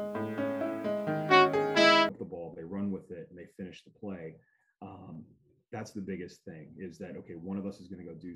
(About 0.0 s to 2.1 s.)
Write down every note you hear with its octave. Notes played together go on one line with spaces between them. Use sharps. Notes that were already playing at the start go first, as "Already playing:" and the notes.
Already playing: G#3
A2
C#4
E4
G#3
D#3
C#4 F#4
G#4
G#3 E4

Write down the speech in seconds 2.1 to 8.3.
up the ball, they run with it, and they finish the play. Um, that's the biggest thing is that okay one of us is going to go do